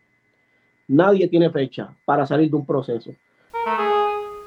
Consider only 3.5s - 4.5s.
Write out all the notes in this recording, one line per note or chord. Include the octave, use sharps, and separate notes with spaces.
A#4
A3
G#4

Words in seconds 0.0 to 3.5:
Nadie tiene fecha para salir de un proceso.